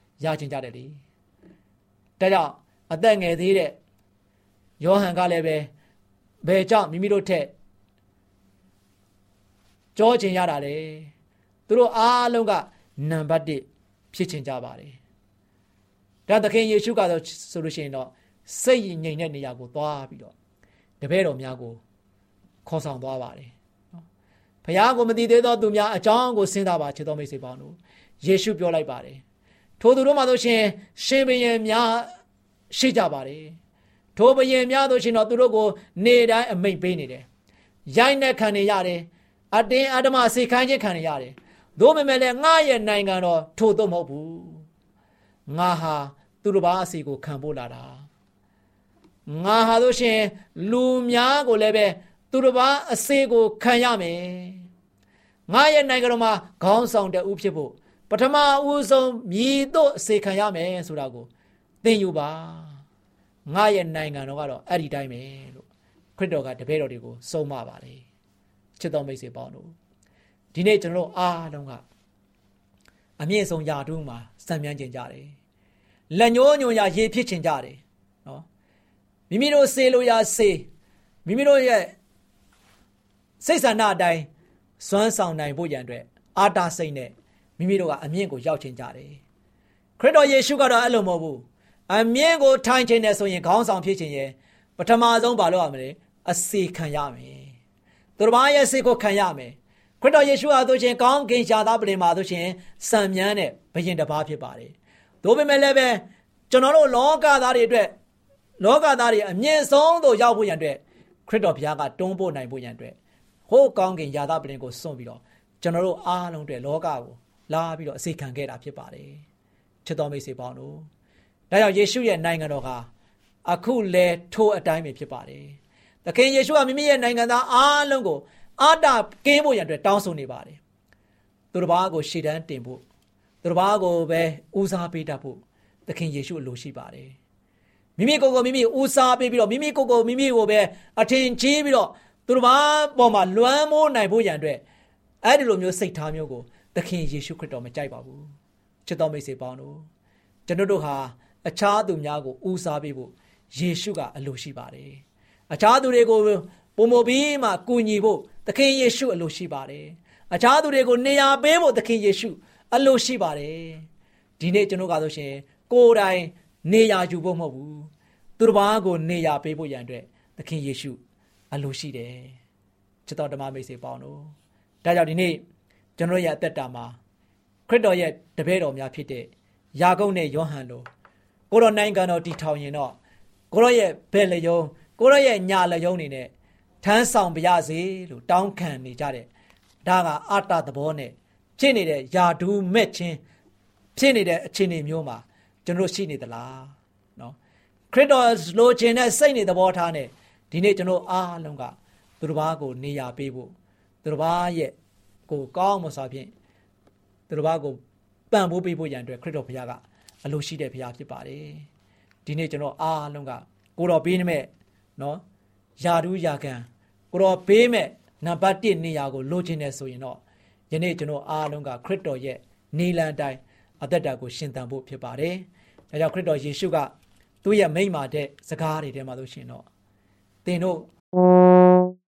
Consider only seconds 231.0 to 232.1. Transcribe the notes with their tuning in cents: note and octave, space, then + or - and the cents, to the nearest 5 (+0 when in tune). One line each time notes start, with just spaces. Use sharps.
F#3 -35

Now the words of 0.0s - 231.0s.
ရချင်ကြတယ်လေဒါကြောင့်အသက်ငယ်သေးတဲ့ယောဟန်ကလည်းပဲဘယ်ကြောင့်မိမိတို့ထက်ကြောချင်ရတာလေသူတို့အားလုံးက နံပါတ်1ဖြစ်ချင်ကြပါတယ် ဒါသခင်ယေရှုကတော့ဆိုလို့ရှိရင်တော့စိတ်ငြိမ်တဲ့နေရာကိုသွားပြီးတော့တပည့်တော်များကိုခေါ်ဆောင်သွားပါတယ်နော်ဖခင်ကိုမသိသေးသောသူများအကြောင်းကိုစဉ်းစားပါချေတော်မိတ်ဆွေပေါင်းတို့ယေရှုပြောလိုက်ပါတယ်ထိုသူတို့မှဆိုရှင်ရှင်ဘုရင်များရှိကြပါတယ်ထိုဘုရင်များဆိုရှင်တော့သူတို့ကိုနေတိုင်းအမိန့်ပေးနေတယ်ရိုက်နှက်ခံနေရတယ်အတင်းအဓမ္မစေခိုင်းခြင်းခံနေရတယ်သို့ပေမဲ့လည်းငါရဲ့နိုင်ငံတော်ထို့တော့မဟုတ်ဘူးငါဟာသူတို့ဘာအစီကိုခံဖို့လာတာငါဟာဆိုရှင်လူများကိုလည်းပဲသူတို့ဘာအစေကိုခံရမယ်ငါရဲ့နိုင်ငံတော်မှာခေါင်းဆောင်တဲ့ဥဖြစ်ဖို့ပထမဦးဆုံးမြည်တော့အစေခံရမယ်ဆိုတာကိုသင်ယူပါငါရဲ့နိုင်ငံတော်ကတော့အဲ့ဒီတိုင်းပဲလို့ခရစ်တော်ကတပည့်တော်တွေကိုဆုံးမပါတယ်ချစ်တော်မိတ်ဆွေပေါင်းတို့ဒီနေ့ကျွန်တော်တို့အားလုံးကအမြင့်ဆုံးယာတုမှာစံမြန်းကျင်ကြတယ်လက်ညှိုးညွန်ရာရေဖြစ်ချင်ကြတယ်နော်မိမိတို့စေလိုရာစေမိမိတို့ရဲ့စိတ်ဆန္ဒအတိုင်းစွမ်းဆောင်နိုင်ဖို့ရန်အတွက်အာတာစိတ်နဲ့မိမိတို့ကအမြင့်ကိုရောက်ချင်ကြတယ်ခရစ်တော်ယေရှုကတော့အဲ့လိုမဟုတ်ဘူးအမြင့်ကိုထိုင်ခြင်းနဲ့ဆိုရင်ခေါင်းဆောင်ဖြစ်ခြင်းရဲ့ပထမဆုံးဘာလို့ရမလဲအစီခံရမယ်သူတော်ဘာရဲ့စိတ်ကိုခံရမယ်ခရစ်တော်ယေရှုဟာဆိုရှင်ကောင်းကင်ရှားသားပလင်မှာဆိုရှင်စံမြန်းတဲ့ဘယင်တစ်ပါးဖြစ်ပါတယ်ဒါပေမဲ့လည်းပဲကျွန်တော်တို့လောကသားတွေအတွက်လောကသားတွေအမြင့်ဆုံးသို့ရောက်ဖို့ရန်အတွက်ခရစ်တော်ဘုရားကတွန်းပို့နိုင်ဖို့ရန်အတွက်ဟိုးကောင်းကင်ယာသပလင်ကိုစွန့်ပြီးတော့ကျွန်တော်တို့အားလုံးအတွက်လောကကိုလာပြီးတော့အစီခံခဲ့တာဖြစ်ပါတယ်ချစ်တော်မိတ်ဆွေပေါင်းတို့ဒါကြောင့်ယေရှုရဲ့နိုင်ငံတော်ဟာအခုလဲထိုးအတိုင်းပဲဖြစ်ပါတယ်သခင်ယေရှုကမိမိရဲ့နိုင်ငံသားအားလုံးကိုအာတာကင်းဖို့ရန်အတွက်တောင်းဆိုနေပါတယ်သူတစ်ပါးကိုရှေ့တန်းတင်ဖို့သူတစ်ပါးကိုပဲဦးစားပေးတတ်ဖို့သသခင်ယေရှုအလိုရှိပါတယ်မိမိကိုယ်ကိုမိမိဦးစားပေးပြီးတော့မိမိကိုယ်ကိုမိမိကိုပဲအထင်ကြီးပြီးတော့သူတို့ဘာပေါ်မှာလွမ်းမိုးနိုင်ဖို့ရန်အတွက်အဲ့ဒီလိုမျိုးစိတ်ထားမျိုးကိုသခင်ယေရှုခရစ်တော်မကြိုက်ပါဘူးချစ်တော်မိတ်ဆွေပေါင်းတို့ကျွန်တော်တို့ဟာအခြားသူများကိုဦးစားပေးဖို့ယေရှုကအလိုရှိပါတယ်အခြားသူတွေကိုပုံမပြီးမှကူညီဖို့သခင်ယေရှုအလိုရှိပါတယ်အခြားသူတွေကိုနေရာပေးဖို့သခင်ယေရှုအလိုရှိပါတယ်ဒီနေ့ကျွန်တော်ကဆိုရှင်ကိုယ်တိုင်နေရာယူဖို့မဟုတ်ဘူးသူတစ်ပါးကိုနေရာပေးဖို့ရန်အတွက်သခင်ယေရှုအလိုရှိတယ်ချစ်တော်ဓမ္မမိတ်ဆွေပေါင်းတို့ဒါကြောင့်ဒီနေ့ကျွန်တော်ရဲ့အသက်တာမှာခရစ်တော်ရဲ့တပည့်တော်များဖြစ်တဲ့ယာကုပ်နဲ့ယောဟန်တို့ကိုရောနိုင်ငံတော်တည်ထောင်ရင်တော့ကိုရောရဲ့ဘယ်လျုံကိုရောရဲ့ညာလျုံနေနဲ့ထမ်းဆောင်ပါရစေလို့တောင်းခံနေကြတဲ့ဒါကအာတသဘောနဲ့ဖြစ်နေတဲ့ယာဒူးမဲ့ချင်းဖြစ်နေတဲ့အခြေအနေမျိုးမှာကျွန်တော်ရှိနေသလားနော်ခရစ်တော်လိုချင်တဲ့စိတ်နေသဘောထားနဲ့ဒီနေ့ကျွန်တော်အားလုံးကသူတစ်ပါးကိုနေရာပေးဖို့သူတစ်ပါးရဲ့ကိုကောင်းမစွာဖြင့်သူတစ်ပါးကိုပံ့ပိုးပေးဖို့ရန်အတွက်ခရစ်တော်ဘုရားကအလိုရှိတဲ့ဘုရားဖြစ်ပါတယ်ဒီနေ့ကျွန်တော်အားလုံးကကိုတော်ပေးနေမဲ့နော်ယာဒူးယာခံကိုတော်ပေးမဲ့ နံပါတ်1နေရာကိုလိုချင်တယ်ဆိုရင်တော့ ယနေ့ကျွန်တော်အားလုံးကခရစ်တော်ရဲ့နေလန်တိုင်းအသက်တာကိုရှင်သန်ဖို့ဖြစ်ပါတယ်။ဒါကြောင့်ခရစ်တော်ယေရှုကသူ့ရဲ့မိန့်မာတဲ့စကားတွေထဲမှာဆိုရှင်တော့သင်တို့